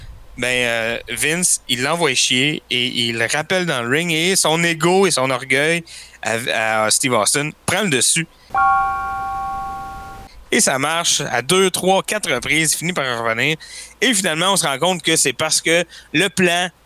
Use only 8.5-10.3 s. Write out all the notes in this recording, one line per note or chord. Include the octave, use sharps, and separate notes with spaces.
G5 C#6 F6